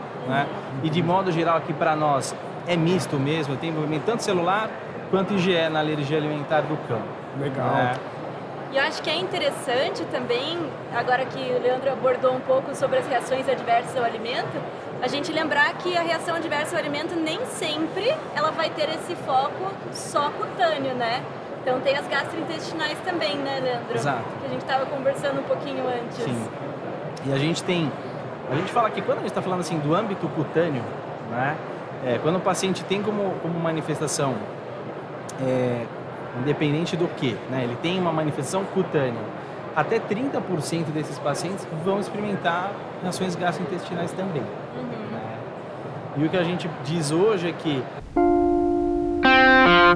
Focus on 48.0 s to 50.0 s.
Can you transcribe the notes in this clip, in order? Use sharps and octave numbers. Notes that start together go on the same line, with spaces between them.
D4 F4 F5
C4
F3